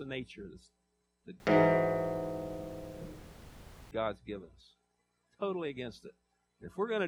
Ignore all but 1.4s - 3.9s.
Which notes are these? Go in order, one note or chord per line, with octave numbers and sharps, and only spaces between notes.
G#2 E3 F#3